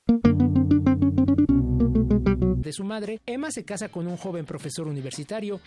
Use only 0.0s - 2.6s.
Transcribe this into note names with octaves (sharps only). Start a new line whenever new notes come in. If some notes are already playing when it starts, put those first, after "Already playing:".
A#3
F#2 D3 A#3
B3
C4
D4
C4
C#4
C4
C#4
D4
C2 B2 C#4
A#3
A3
G#3
G3
F#3